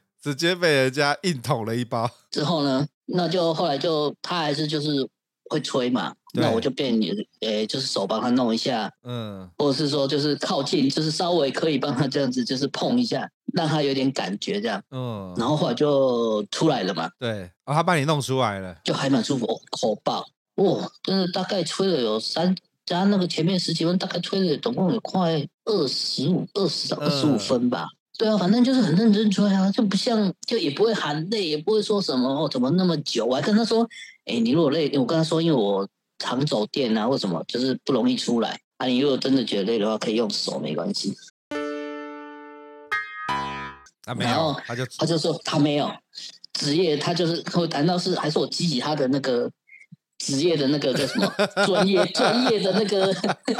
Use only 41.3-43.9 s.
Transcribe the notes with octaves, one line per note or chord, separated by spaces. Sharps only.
D4 A4
D#6 G6 G#6 A#6 C7
C#2 B5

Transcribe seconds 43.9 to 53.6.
他没有，他就他就说他没有。职业，他就是我谈到是还是我激起他的那个职业的那个叫什么？专业专业的那个